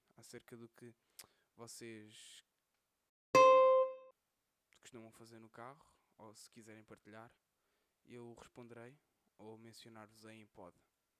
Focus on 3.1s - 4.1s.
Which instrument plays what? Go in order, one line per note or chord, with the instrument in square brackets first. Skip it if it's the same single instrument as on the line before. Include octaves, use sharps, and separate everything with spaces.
[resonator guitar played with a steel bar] C5